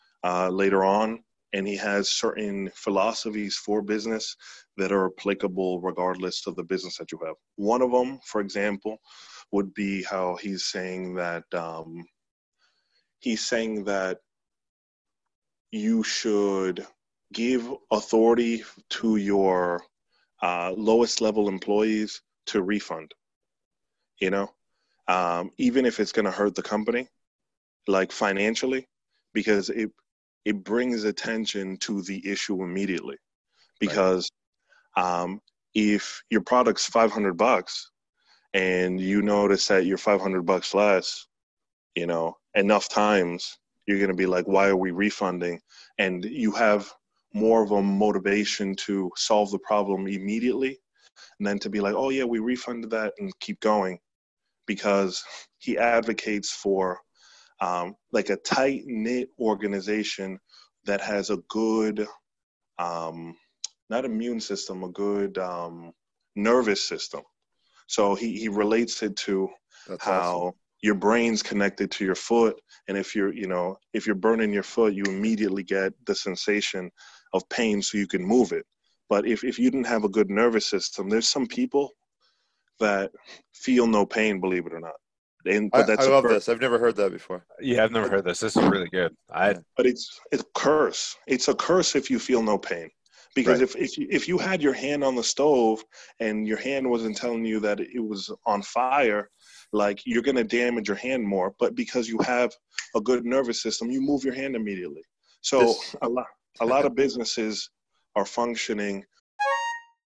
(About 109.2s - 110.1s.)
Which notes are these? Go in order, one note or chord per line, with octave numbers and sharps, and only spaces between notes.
G#5
C#5
A#5